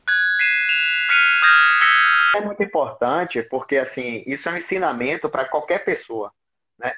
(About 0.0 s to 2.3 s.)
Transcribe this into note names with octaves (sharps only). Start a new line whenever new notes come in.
F#6 G#6
B6 C7 D#7 E7
E7 F7
F6 F#6 B6 C#7 D#7 F7
D#6 F6 G6 G#6 A#6
E6 G#6 A#6 B6 C#7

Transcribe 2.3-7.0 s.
é muito importante, porque assim, isso é um ensinamento para qualquer pessoa. Né?